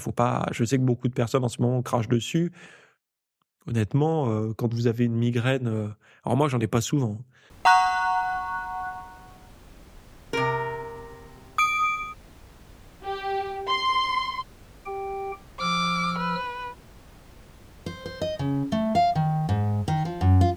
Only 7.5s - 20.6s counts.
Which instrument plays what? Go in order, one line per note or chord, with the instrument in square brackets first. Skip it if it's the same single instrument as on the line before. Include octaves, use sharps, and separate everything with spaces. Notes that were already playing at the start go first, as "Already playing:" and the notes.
[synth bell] F#5 A#5 C#6 F#6
[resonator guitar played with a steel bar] C3 A#4
[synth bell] D#6 D7
[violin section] G4
C6
[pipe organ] G4 G5
[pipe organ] F3 E6 F6 [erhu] D6
[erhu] B4
[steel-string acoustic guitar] C5
C5
D#5
C#3
A3
F5
D#3
G#2
D#3
F3
F#2
F4